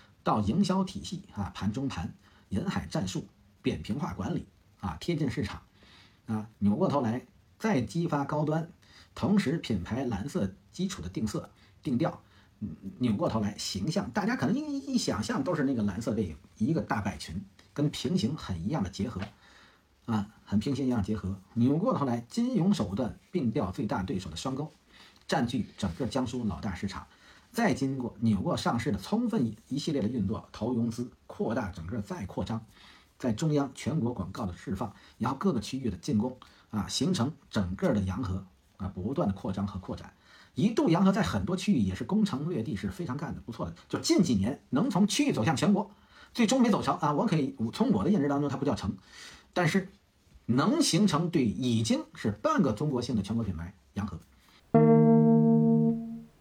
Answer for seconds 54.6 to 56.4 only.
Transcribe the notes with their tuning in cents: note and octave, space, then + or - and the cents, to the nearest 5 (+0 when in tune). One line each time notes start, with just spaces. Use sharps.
D#3 +0 A#3 -40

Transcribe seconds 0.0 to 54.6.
到营销体系啊盘中盘、人海战术、扁平化管理啊贴近市场啊，扭过头来再激发高端，同时品牌蓝色基础的定色定调。扭过头来，形象大家可能一一想象都是那个蓝色背影，一个大摆裙跟平行很一样的结合，啊，很平行一样结合。扭过头来，金融手段并调最大对手的双钩，占据整个江苏老大市场。再经过扭过上市的充分一一系列的运作，投融资扩大整个再扩张，在中央全国广告的释放，然后各个区域的进攻，啊，形成整个的洋河啊，不断的扩张和扩展。一度洋河在很多区域也是攻城略地，是非常干的不错的。就近几年能从区域走向全国，最终没走成啊。我可以从我的认知当中，它不叫成，但是能形成对已经是半个中国性的全国品牌洋河